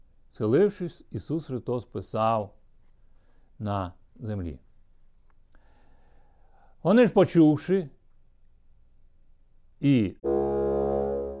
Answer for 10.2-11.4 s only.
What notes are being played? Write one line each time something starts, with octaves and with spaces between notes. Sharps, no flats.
C#2